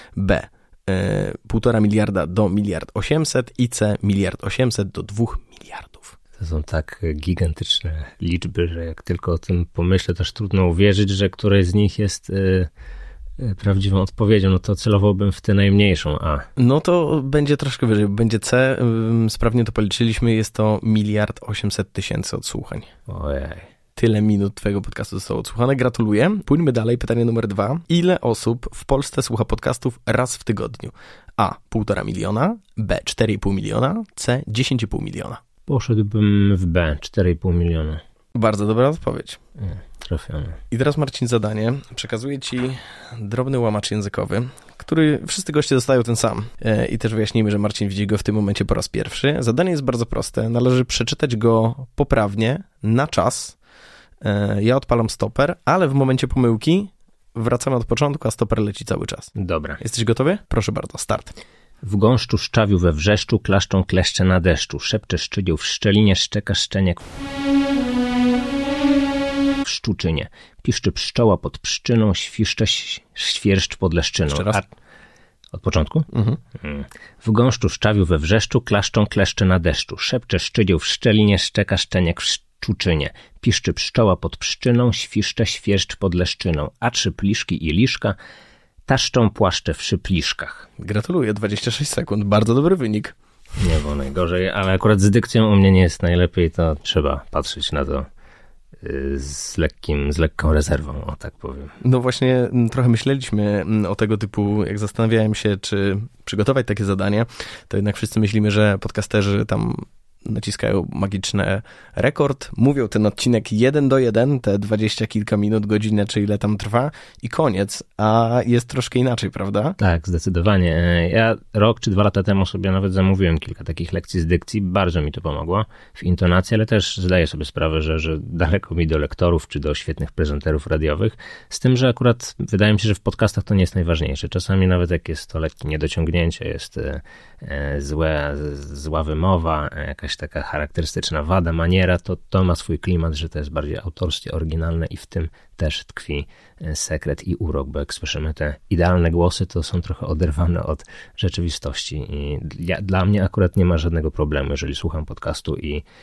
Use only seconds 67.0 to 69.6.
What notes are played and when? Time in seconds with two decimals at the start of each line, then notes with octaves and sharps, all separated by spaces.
67.11 C#4
67.70 B3
68.29 C#4
68.59 D4
68.88 C#4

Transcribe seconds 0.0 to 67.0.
B E, półtora miliarda do miliard osiemset i C miliard osiemset do dwóch miliardów. To są tak gigantyczne liczby, że jak tylko o tym pomyślę, też trudno uwierzyć, że któreś z nich jest y, prawdziwą odpowiedzią, no to celowałbym w tę najmniejszą A. No to będzie troszkę wyżej, będzie C, sprawnie to policzyliśmy, jest to miliard osiemset tysięcy odsłuchań. Ojej tyle minut twojego podcastu zostało odsłuchane. Gratuluję. Pójdźmy dalej. Pytanie numer dwa. Ile osób w Polsce słucha podcastów raz w tygodniu? A. 1,5 miliona, B. 4,5 miliona, C. 10,5 miliona. Poszedłbym w B. 4,5 miliona. Bardzo dobra odpowiedź. trafiony. I teraz Marcin zadanie. Przekazuję ci drobny łamacz językowy, który wszyscy goście dostają ten sam. E, I też wyjaśnijmy, że Marcin widzi go w tym momencie po raz pierwszy. Zadanie jest bardzo proste. Należy przeczytać go poprawnie, na czas, E, ja odpalam stoper, ale w momencie pomyłki wracamy od początku, a stoper leci cały czas. Dobra. Jesteś gotowy? Proszę bardzo, start. W gąszczu szczawiu we wrzeszczu, klaszczą kleszcze na deszczu, szepcze szczygieł w szczelinie, szczeka szczeniak